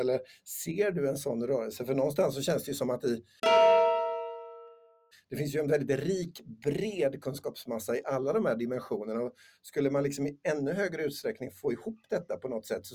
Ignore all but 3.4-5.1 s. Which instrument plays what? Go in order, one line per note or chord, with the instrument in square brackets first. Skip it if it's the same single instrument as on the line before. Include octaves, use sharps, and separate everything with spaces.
[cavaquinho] A#4 E5